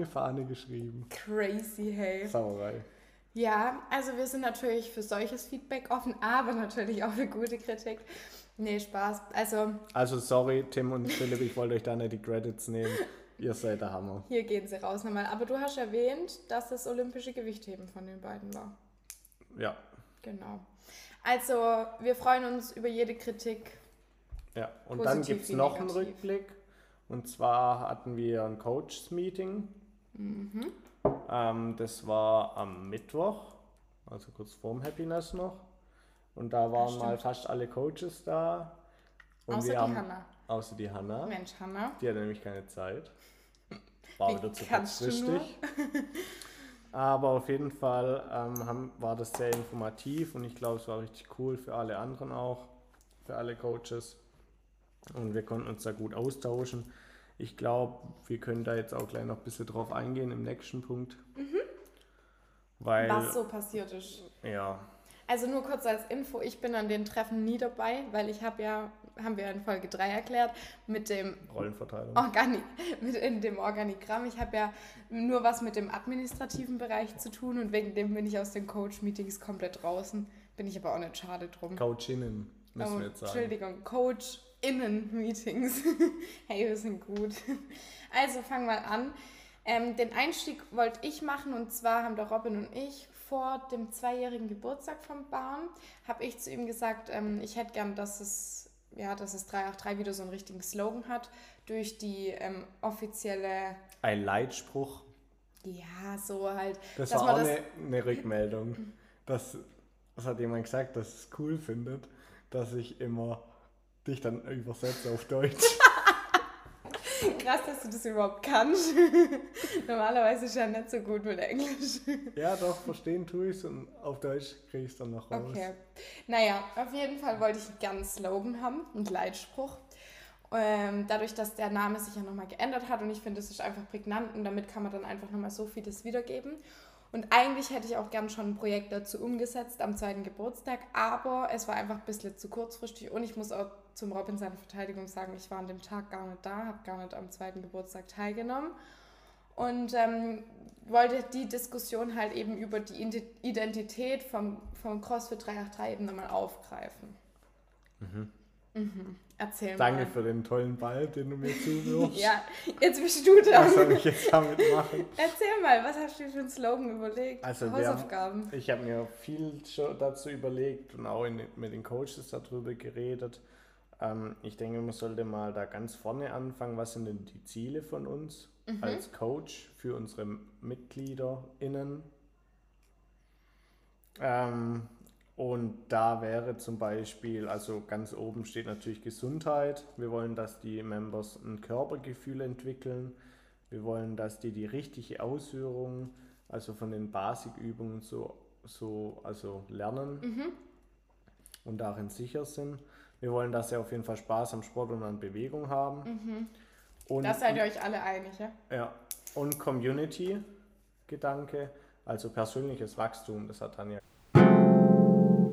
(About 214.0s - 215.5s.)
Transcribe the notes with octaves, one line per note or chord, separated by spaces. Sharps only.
C#3 F3 F#3 G#3 A3 C4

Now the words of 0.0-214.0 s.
Fahne geschrieben. Crazy, hey. Sauerei. Ja, also wir sind natürlich für solches Feedback offen, aber natürlich auch für gute Kritik. Nee, Spaß. Also Also sorry, Tim und Philipp, ich wollte euch da nicht die Credits nehmen. Ihr seid der Hammer. hier gehen sie raus nochmal. Aber du hast erwähnt, dass das olympische Gewichtheben von den beiden war. Ja, Genau. Also wir freuen uns über jede Kritik. ja. Und dann Positiv gibt es noch einen negativ. Rückblick. Und zwar hatten wir ein Coaches-Meeting. Mhm. Ähm, das war am Mittwoch, also kurz vorm Happiness noch. Und da waren mal fast alle Coaches da. Und Außer die Hanna. Außer die Hanna. Mensch, Hanna. Die hatte nämlich keine Zeit. War Wie wieder zu kurzfristig. Aber auf jeden Fall ähm, haben, war das sehr informativ und ich glaube, es war richtig cool für alle anderen auch, für alle Coaches. Und wir konnten uns da gut austauschen. Ich glaube, wir können da jetzt auch gleich noch ein bisschen drauf eingehen im nächsten Punkt. Weil, Mhm. Was so passiert ist. ja, Also nur kurz als Info, ich bin an den Treffen nie dabei, weil ich habe ja, haben wir in Folge 3 erklärt, mit dem Rollenverteilung. Organi mit in dem Organigramm. Ich habe ja nur was mit dem administrativen Bereich zu tun und wegen dem bin ich aus den Coach-Meetings komplett draußen. Bin ich aber auch nicht schade drum. Coachinnen, müssen Oh, wir jetzt sagen. Entschuldigung, Coach-Innen-Meetings. hey, wir sind gut. Also fangen wir an. Ähm, den Einstieg wollte ich machen und zwar haben der Robin und ich vor dem zweijährigen Geburtstag vom Bahn, habe ich zu ihm gesagt, ähm, ich hätte gern, dass es, ja, dass es 383 wieder so einen richtigen Slogan hat, durch die ähm, offizielle, Ein Leitspruch, ja, so halt, das war auch das- eine, eine Rückmeldung. Das, das hat jemand gesagt, dass es cool findet, dass ich immer dich dann übersetze auf Deutsch. krass, dass du das überhaupt kannst. Normalerweise ist ja nicht so gut mit Englisch. ja, doch, verstehen tue ich es und auf Deutsch kriege ich es dann noch raus. Okay. Naja, auf jeden Fall wollte ich einen ganz Slogan haben, einen Leitspruch. Ähm, dadurch, dass der Name sich ja nochmal geändert hat und ich finde, es ist einfach prägnant und damit kann man dann einfach nochmal so vieles wiedergeben. Und eigentlich hätte ich auch gern schon ein Projekt dazu umgesetzt am zweiten Geburtstag, aber es war einfach ein bisschen zu kurzfristig und ich muss auch zum Robin seine Verteidigung sagen, ich war an dem Tag gar nicht da, habe gar nicht am zweiten Geburtstag teilgenommen und ähm, wollte die Diskussion halt eben über die Ide- Identität vom, vom CrossFit 383 eben nochmal aufgreifen. Mhm. Erzähl Danke mal. für den tollen Ball, den du mir zuwirfst. Ja, jetzt bist du dran. Was soll ich jetzt damit machen? Erzähl mal, was hast du dir für einen Slogan überlegt? Also Hausaufgaben. haben, ich habe mir viel dazu überlegt und auch in, mit den Coaches darüber geredet. Ähm, ich denke, man sollte mal da ganz vorne anfangen. Was sind denn die Ziele von uns Mhm. als Coach für unsere MitgliederInnen? Ähm, Und da wäre zum Beispiel, also ganz oben steht natürlich Gesundheit. Wir wollen, dass die Members ein Körpergefühl entwickeln. Wir wollen, dass die die richtige Ausführung, also von den Basikübungen so, so also lernen Mhm. und darin sicher sind. Wir wollen, dass sie auf jeden Fall Spaß am Sport und an Bewegung haben. Und, Da seid ihr euch alle einig, ja? ja, und Community-Gedanke, also persönliches Wachstum, das hat Tanja